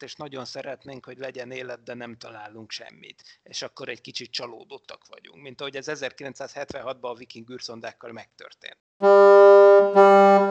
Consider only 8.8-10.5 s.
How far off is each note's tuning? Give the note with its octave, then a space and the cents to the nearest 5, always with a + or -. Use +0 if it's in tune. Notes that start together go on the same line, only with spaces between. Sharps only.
G3 +30
G3 +15